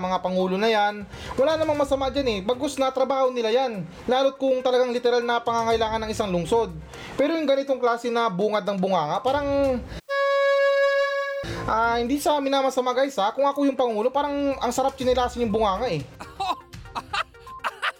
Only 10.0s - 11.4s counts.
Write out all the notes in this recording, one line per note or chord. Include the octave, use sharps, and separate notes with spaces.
C#5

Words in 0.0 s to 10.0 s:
mga pangulo na yan, wala namang masama dyan eh. Bagus na trabaho nila yan. Lalo't kung talagang literal na pangangailangan ng isang lungsod. Pero yung ganitong klase na bungad ng bunganga, parang